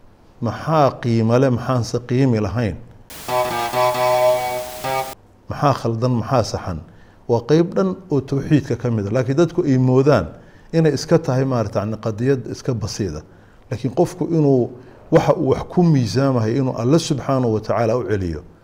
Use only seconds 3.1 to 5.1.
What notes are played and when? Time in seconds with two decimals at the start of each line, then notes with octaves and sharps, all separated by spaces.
3.28 B2
3.45 B2
3.51 A#2
3.73 B2
3.94 B2
4.84 C3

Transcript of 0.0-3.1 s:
Maxaa qiimale maxaanse qiimi lahayn?